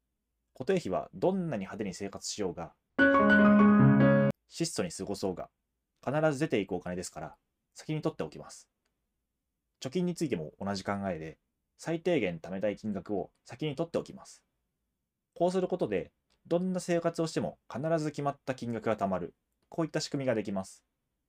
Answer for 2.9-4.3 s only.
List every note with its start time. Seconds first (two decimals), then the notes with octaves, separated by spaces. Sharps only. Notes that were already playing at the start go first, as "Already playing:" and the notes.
2.99 C#4 F#6
3.14 G#3 C#6
3.30 F#6
3.39 G#3
3.45 D#6
3.59 G#3 C#6
3.79 C#3
4.00 C#4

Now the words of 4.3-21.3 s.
質素に過ごそうが、必ず出ていくお金ですから、先に取っておきます。貯金についても同じ考えで、最低限貯めたい金額を先に取っておきます。こうすることで、どんな生活をしても必ず決まった金額が貯まる。こういった仕組みができます。